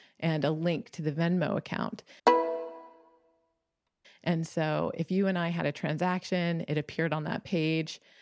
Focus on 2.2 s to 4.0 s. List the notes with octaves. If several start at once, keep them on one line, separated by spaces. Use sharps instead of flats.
E4 B4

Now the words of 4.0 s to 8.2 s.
And so if you and I had a transaction, it appeared on that page